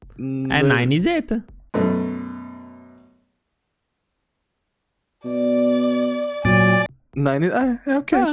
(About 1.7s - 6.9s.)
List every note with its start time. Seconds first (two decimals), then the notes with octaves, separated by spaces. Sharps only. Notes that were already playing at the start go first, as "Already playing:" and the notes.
1.74 F#2 B2 A3
5.24 B2 D5
6.45 A#2 F#3 D5 G#5